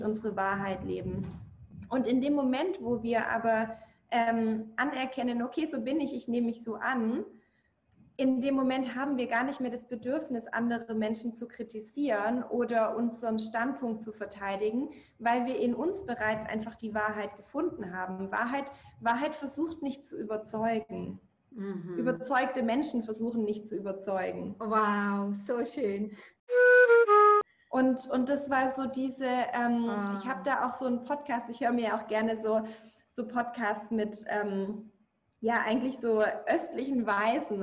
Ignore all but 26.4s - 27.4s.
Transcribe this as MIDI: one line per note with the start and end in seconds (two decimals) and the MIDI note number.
26.50 26.84 71
26.87 27.02 70
27.06 27.38 68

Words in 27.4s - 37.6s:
Und, und das war so diese, ähm, oh. ich habe da auch so einen Podcast, ich höre mir auch gerne so, so Podcasts mit ähm, ja eigentlich so östlichen Weisen